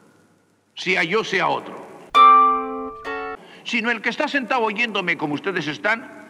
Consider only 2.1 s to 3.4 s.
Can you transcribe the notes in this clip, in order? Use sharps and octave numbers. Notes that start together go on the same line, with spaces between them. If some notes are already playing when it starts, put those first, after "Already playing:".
A3 C4 D6
C#4 F#4 A4